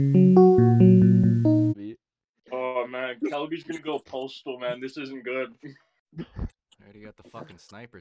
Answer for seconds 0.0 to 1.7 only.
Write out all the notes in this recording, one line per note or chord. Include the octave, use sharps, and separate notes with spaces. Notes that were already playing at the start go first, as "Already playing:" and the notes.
Already playing: C#3
F#3
F#4
A#2
F#3
A#2
A#2
D#4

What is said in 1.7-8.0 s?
me. Oh man, Kelby's gonna go postal, man. This isn't good. I already got the fucking sniper